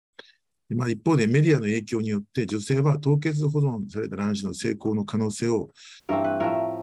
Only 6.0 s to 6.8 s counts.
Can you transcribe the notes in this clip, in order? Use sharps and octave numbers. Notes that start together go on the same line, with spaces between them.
G2 E3 A3 C4 A#4
B4
A2 F3 A3 A#4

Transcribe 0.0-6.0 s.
まあ、一方でメディアの影響によって女性は凍結保存された卵子の成功の可能性を